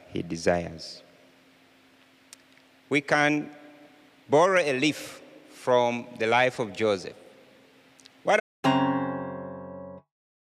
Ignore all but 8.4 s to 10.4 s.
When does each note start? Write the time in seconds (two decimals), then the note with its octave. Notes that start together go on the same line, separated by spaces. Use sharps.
8.64 F#2 C#3 C4 C#4 A#5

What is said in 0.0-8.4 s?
he desires. We can borrow a leaf from the life of Joseph. What